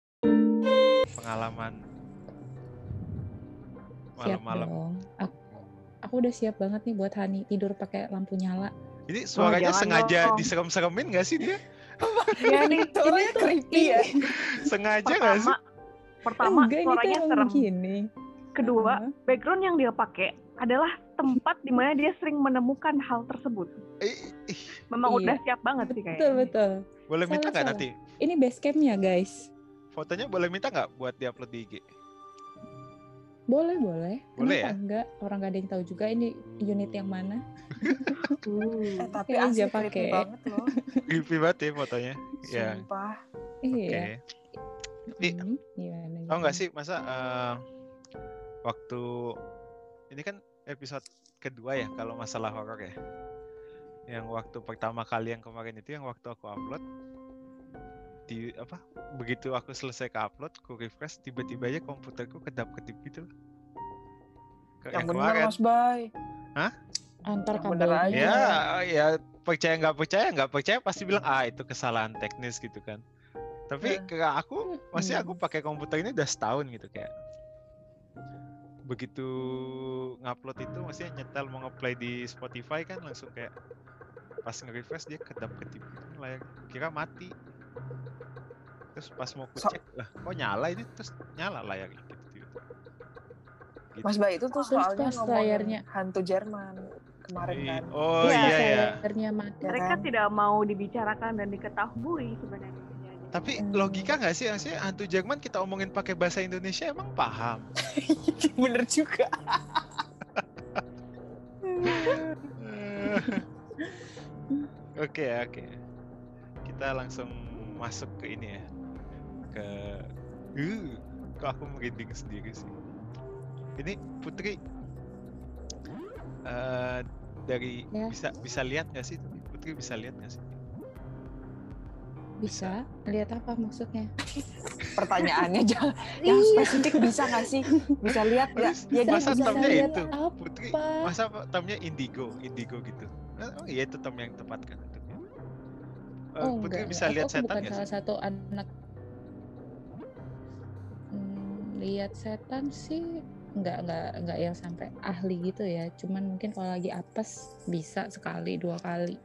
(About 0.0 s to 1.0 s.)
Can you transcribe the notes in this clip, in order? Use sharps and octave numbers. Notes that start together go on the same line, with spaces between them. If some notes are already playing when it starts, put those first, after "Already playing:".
A3 D4 A#4
C5